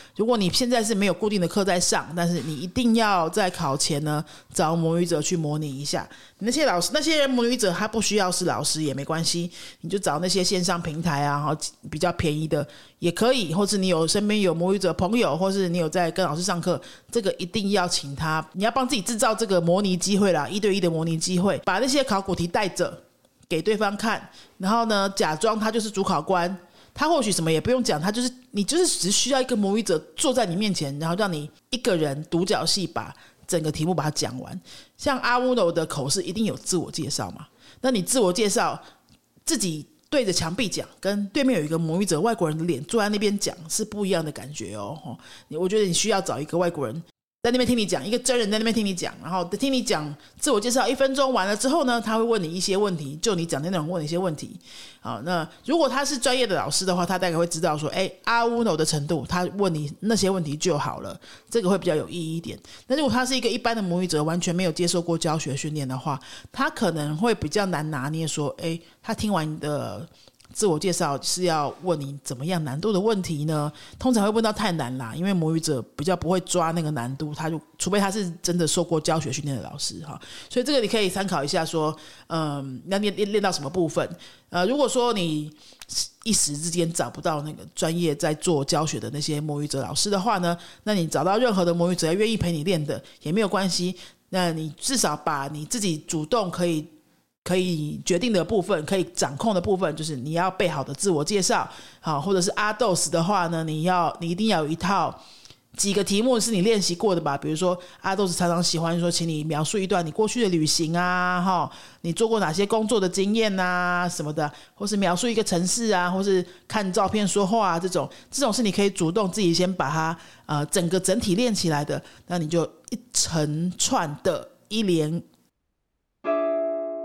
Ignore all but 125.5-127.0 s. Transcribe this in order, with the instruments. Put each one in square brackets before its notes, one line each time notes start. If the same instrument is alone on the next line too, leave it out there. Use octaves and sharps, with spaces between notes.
[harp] D4 F4 G#4 D5 E5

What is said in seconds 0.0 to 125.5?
如果你现在是没有固定的课在上，但是你一定要在考前呢找母语者去模拟一下。那些老师那些母语者他不需要是老师也没关系，你就找那些线上平台啊，哈，比较便宜的也可以，或是你有身边有母语者朋友，或是你有在跟老师上课，这个一定要请他，你要帮自己制造这个模拟机会啦，一对一的模拟机会，把那些考古题带着给对方看，然后呢，假装他就是主考官，他或许什么也不用讲，他就是你就是只需要一个母语者坐在你面前，然后让你一个人独角戏把整个题目把它讲完。像阿乌诺的口试一定有自我介绍嘛？那你自我介绍自己对着墙壁讲，跟对面有一个母语者外国人的脸坐在那边讲是不一样的感觉哦。我觉得你需要找一个外国人。在那边听你讲，一个真人在那边听你讲，然后听你讲自我介绍一分钟完了之后呢，他会问你一些问题，就你讲的内容问你一些问题。好，那如果他是专业的老师的话，他大概会知道说，哎，阿乌诺的程度，他问你那些问题就好了，这个会比较有意义一点。那如果他是一个一般的母语者，完全没有接受过教学训练的话，他可能会比较难拿捏说，哎，他听完你的。自我介绍是要问你怎么样难度的问题呢？通常会问到太难啦，因为母语者比较不会抓那个难度，他就除非他是真的受过教学训练的老师哈。所以这个你可以参考一下，说嗯，要练练练到什么部分？呃，如果说你一时之间找不到那个专业在做教学的那些母语者老师的话呢，那你找到任何的母语者愿意陪你练的也没有关系。那你至少把你自己主动可以。可以决定的部分，可以掌控的部分，就是你要备好的自我介绍，好，或者是阿豆斯的话呢，你要你一定要有一套几个题目是你练习过的吧？比如说阿豆斯常常喜欢说，请你描述一段你过去的旅行啊，哈，你做过哪些工作的经验啊，什么的，或是描述一个城市啊，或是看照片说话啊，这种这种是你可以主动自己先把它呃整个整体练起来的，那你就一成串的一连。